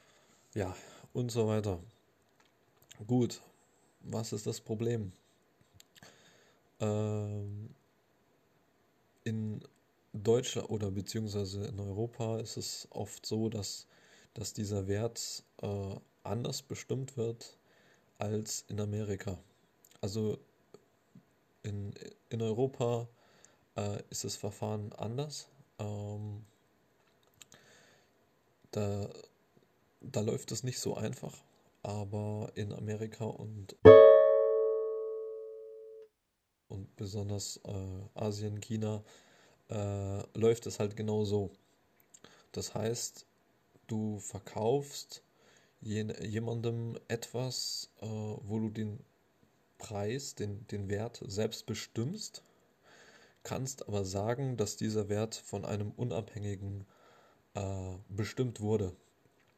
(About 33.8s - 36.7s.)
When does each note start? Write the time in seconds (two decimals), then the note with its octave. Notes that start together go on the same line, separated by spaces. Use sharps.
33.85 A4 C#5 D#5